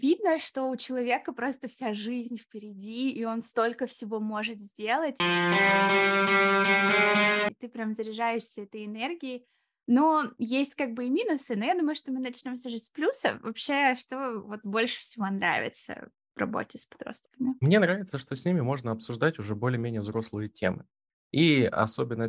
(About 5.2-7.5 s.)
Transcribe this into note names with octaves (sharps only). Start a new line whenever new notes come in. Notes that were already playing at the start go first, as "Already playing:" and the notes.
Already playing: F3
G3
G3
G3
G3
G#3
G#3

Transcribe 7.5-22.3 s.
и ты прям заряжаешься этой энергией. Но есть как бы и минусы, но я думаю, что мы начнем все же с плюсов. Вообще, что вот больше всего нравится в работе с подростками? Мне нравится, что с ними можно обсуждать уже более-менее взрослые темы. И особенно